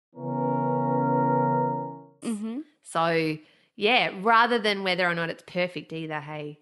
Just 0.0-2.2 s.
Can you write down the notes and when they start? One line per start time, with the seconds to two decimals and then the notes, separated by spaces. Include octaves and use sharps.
0.16 C#3 E3 B3 C#4 A#4